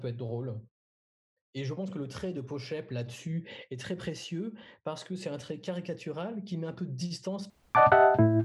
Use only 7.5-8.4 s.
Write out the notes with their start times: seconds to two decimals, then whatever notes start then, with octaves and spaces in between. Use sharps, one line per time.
7.75 D5 D#5 F#5 A5 D6
7.92 G4 D#5 E5 F#5 A5
8.19 A2 E4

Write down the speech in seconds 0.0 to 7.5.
peut être drôle, et je pense que le trait de Pochep là-dessus est très précieux parce que c'est un trait caricatural qui met un peu de distance